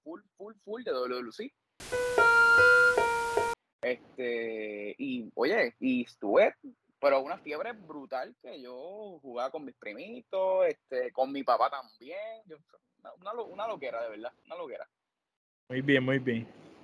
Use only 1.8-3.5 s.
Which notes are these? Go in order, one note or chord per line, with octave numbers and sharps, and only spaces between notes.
B4
A#4 F6
B4
A#4
A#4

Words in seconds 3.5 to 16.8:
Este, y oye, y estuve, pero una fiebre brutal que yo jugaba con mis primitos, este, con mi papá también. una, una loquera, de verdad, una loquera. Muy bien, muy bien.